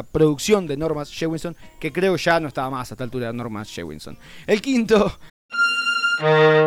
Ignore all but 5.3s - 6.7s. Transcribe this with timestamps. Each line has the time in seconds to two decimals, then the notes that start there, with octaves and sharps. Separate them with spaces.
5.53 F6
6.21 D#3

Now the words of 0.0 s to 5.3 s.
producción de Norman Jewinson, que creo ya no estaba más a esta altura de Norman Jewinson. El quinto